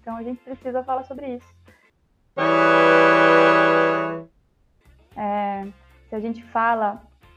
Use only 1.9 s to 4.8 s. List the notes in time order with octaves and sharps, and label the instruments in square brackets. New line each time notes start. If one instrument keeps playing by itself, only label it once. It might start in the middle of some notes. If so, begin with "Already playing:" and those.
[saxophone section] E3 G3 G#4 B4 C#5